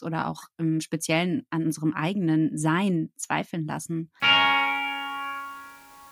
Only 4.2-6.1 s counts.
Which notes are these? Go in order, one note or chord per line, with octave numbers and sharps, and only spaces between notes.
C#4 A#4